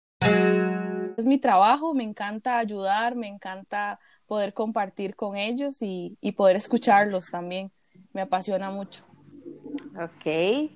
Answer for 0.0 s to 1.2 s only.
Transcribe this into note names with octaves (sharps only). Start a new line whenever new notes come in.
F#3 G#3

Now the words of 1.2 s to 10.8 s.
es mi trabajo, me encanta ayudar, me encanta poder compartir con ellos y, y poder escucharlos también. Me apasiona mucho. Ok,